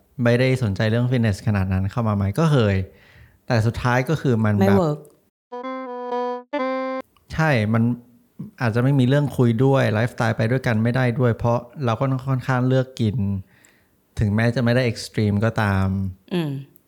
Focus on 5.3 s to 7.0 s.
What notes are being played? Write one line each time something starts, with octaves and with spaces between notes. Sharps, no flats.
B3
C4
B3
B3
D4
C4